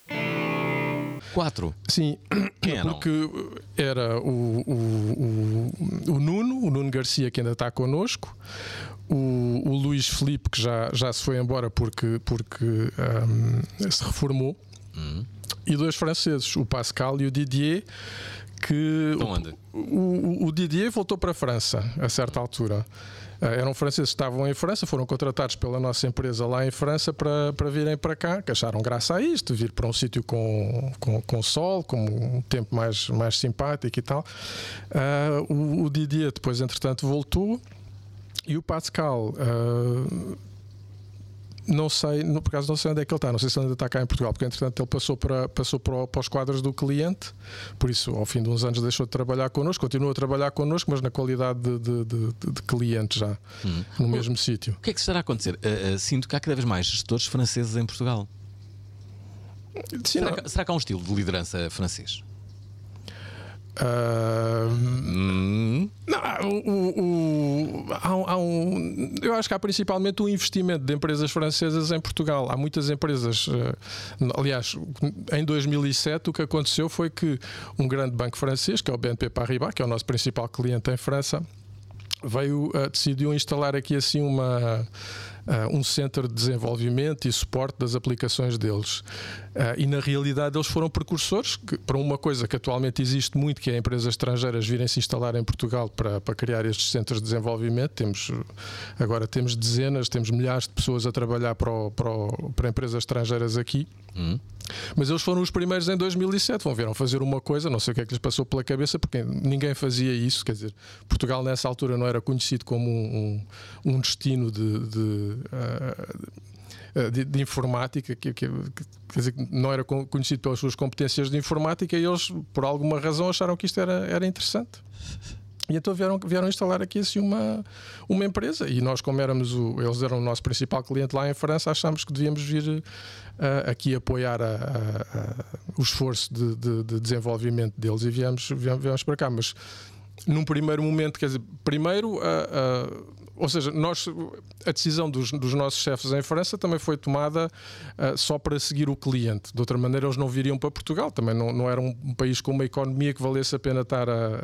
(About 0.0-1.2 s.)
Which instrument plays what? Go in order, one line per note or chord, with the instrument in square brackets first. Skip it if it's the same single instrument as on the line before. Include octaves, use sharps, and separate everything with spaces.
[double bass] C3 E3 [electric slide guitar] A3 D4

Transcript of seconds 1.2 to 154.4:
Quatro. Sim, Quem porque era o, o, o, o Nuno, o Nuno Garcia, que ainda está connosco, o, o Luís Felipe, que já, já se foi embora porque, porque ahm, se reformou, Hum. E dois franceses, o Pascal e o Didier, que o, o, o Didier voltou para a França a certa altura. Ah, eram franceses que estavam em França, foram contratados pela nossa empresa lá em França para, para virem para cá, que acharam graça a isto, vir para um sítio com, com, com sol, com um tempo mais, mais simpático e tal. Ah, o, o Didier depois, entretanto, voltou e o Pascal. ah, não sei, no, por acaso não sei onde é que ele está, não sei se ele ainda está cá em Portugal, porque entretanto ele passou para, passou para, para os quadros do cliente, por isso ao fim de uns anos deixou de trabalhar connosco, continua a trabalhar connosco, mas na qualidade de, de, de, de- cliente já, no mesmo sítio. O que é que estará a acontecer? Ah, ah, sinto que há cada vez mais gestores franceses em Portugal. Sim, Será, que, será que há um estilo de liderança francês? Ah, Hum, Não, o- o- há há um- eu acho que há principalmente um investimento de empresas francesas em Portugal. Há muitas empresas. eh, aliás, em 2007 o que aconteceu foi que um grande banco francês, que é o BNP Paribas, que é o nosso principal cliente em França, veio, uh, decidiu instalar aqui assim uma, uh, um centro de desenvolvimento e suporte das aplicações deles. Uh, e na realidade eles foram precursores que, para uma coisa que atualmente existe muito, que é empresas estrangeiras virem se instalar em Portugal para, para criar estes centros de desenvolvimento. Temos, agora temos dezenas, temos milhares de pessoas a trabalhar para, o, para, o, para empresas estrangeiras aqui. Hum. Mas eles foram os primeiros em 2007, vão viram fazer uma coisa, não sei o que é que lhes passou pela cabeça, porque ninguém fazia isso, quer dizer, Portugal nessa altura não era conhecido como um, um, um destino de, de, de, de informática, que, que, quer dizer, não era conhecido pelas suas competências de informática e eles, por alguma razão, acharam que isto era, era interessante. E então vieram, vieram instalar aqui assim uma, uma empresa. E nós, como éramos o, eles eram o nosso principal cliente lá em França, achámos que devíamos vir uh, aqui apoiar a, a, a, o esforço de, de, de, desenvolvimento deles e viemos, viemos, viemos para cá. Mas num primeiro momento, quer dizer, primeiro, uh, uh, ou seja, nós, a decisão dos, dos, nossos chefes em França também foi tomada uh, só para seguir o cliente. De outra maneira, eles não viriam para Portugal. Também não, não era um país com uma economia que valesse a pena estar a,